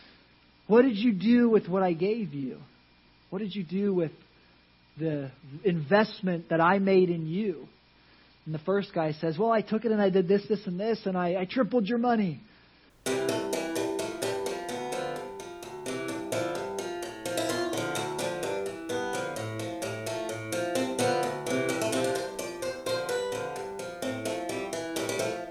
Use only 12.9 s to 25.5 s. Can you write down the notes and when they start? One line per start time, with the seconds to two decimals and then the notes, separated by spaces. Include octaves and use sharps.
13.06 C3 E3 G3
13.29 G2 A3
13.53 E3 G3
13.75 G2 G3
13.99 F3 A3
14.22 G2 G3
14.46 F3 G3
14.69 D2 B3
14.92 D3 F3
15.16 G2
15.40 F3
15.63 D2
15.86 C3 E3
16.08 G2 D4
16.32 D3 F3 E4
16.55 G2
16.79 F3
17.02 A2
17.26 F3
17.37 E4
17.49 E2 F4
17.73 D3 F3
17.95 D2 E4
18.19 D3 F3 D4
18.43 G2 D4
18.66 E3
18.89 G2 B3
19.13 D3 F3
19.36 A2
19.59 F3
19.82 A2 G3
20.06 F3 A3
20.29 A2
20.52 F3
20.75 G2 C4
20.99 D3 F3 B3
21.23 D2
21.46 C3 E3
21.69 F2 G3
21.81 A3
21.92 C3 F3 C4
22.04 D4
22.15 G2 C5
22.39 F3 D5
22.62 E2 C5
22.86 D3 F3 C5
23.09 G2 B4
23.32 D3 F3
23.56 G2
23.79 F3
24.02 A2 C4
24.25 F3 A3
24.49 F2 G3
24.73 E3
24.96 A2 G3
25.09 G3
25.19 F3 A3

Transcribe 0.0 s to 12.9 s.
What did you do with what I gave you? What did you do with the investment that I made in you? And the first guy says, Well, I took it and I did this, this, and this, and I, I tripled your money.